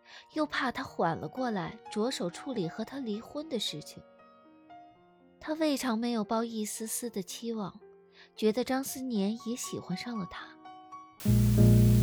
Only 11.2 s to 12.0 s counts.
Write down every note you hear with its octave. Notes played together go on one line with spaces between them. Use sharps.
A#1 A#2 G#3
A#1 A#2 G#3